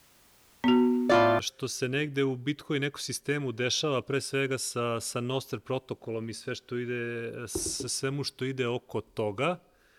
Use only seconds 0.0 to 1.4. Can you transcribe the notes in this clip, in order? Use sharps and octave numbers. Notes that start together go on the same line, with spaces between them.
B3 F#4
A2 F4 D5